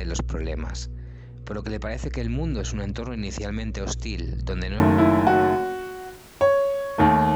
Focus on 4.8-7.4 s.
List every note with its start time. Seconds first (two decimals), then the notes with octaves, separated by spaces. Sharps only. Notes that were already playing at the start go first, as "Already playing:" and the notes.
Already playing: F#1 F#2 D#3 A3
4.98 E4
5.27 F#4
6.41 C#5
6.98 D#2 D#3 A3